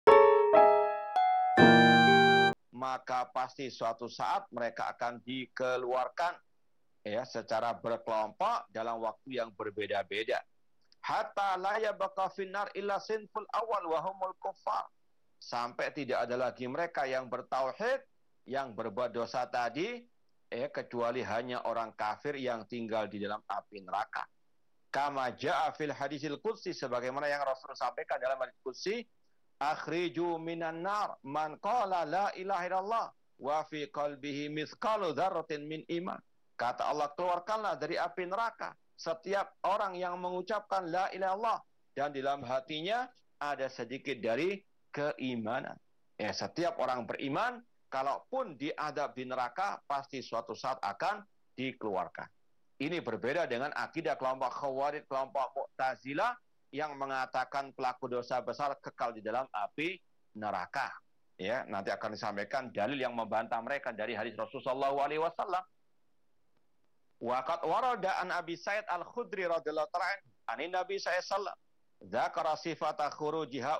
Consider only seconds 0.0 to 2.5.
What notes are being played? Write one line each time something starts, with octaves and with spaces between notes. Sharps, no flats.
G#4 A4 C#5 A#5
D#5 E5 G#5
F#5
A#2 E3 A#3 D#5 G5 A6
G4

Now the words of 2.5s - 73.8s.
maka pasti suatu saat mereka akan dikeluarkan ya secara berkelompok dalam waktu yang berbeda-beda. Hatta la finnar illa sinful awal wa humul kuffar. Sampai tidak ada lagi mereka yang bertauhid yang berbuat dosa tadi eh kecuali hanya orang kafir yang tinggal di dalam api neraka kama jaa fil hadisil qudsi sebagaimana yang Rasul sampaikan dalam hadis qudsi akhriju minan nar man qala la ilaha illallah wa fi qalbihi mithqalu dzarratin min iman kata Allah keluarkanlah dari api neraka setiap orang yang mengucapkan la ilaha dan di dalam hatinya ada sedikit dari keimanan. Ya, setiap orang beriman kalaupun diadab di neraka pasti suatu saat akan dikeluarkan. Ini berbeda dengan akidah kelompok Khawarij, kelompok Mu'tazilah yang mengatakan pelaku dosa besar kekal di dalam api neraka. Ya, nanti akan disampaikan dalil yang membantah mereka dari hadis Rasulullah SAW. Waqat warada an Abi Sa'id Al-Khudri radhiyallahu ta'ala anin Nabi sallallahu Zakara sifata khurujiha